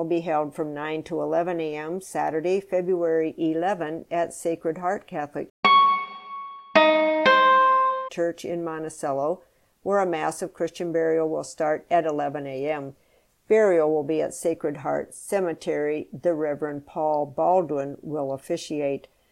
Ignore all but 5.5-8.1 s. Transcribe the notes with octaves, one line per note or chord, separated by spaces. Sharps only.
C#6
D#4
C5